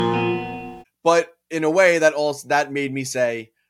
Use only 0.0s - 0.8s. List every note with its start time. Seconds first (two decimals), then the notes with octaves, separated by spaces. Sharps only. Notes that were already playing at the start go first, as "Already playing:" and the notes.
Already playing: A#2 F3
0.14 B3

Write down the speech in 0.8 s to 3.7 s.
But in a way, that also that made me say,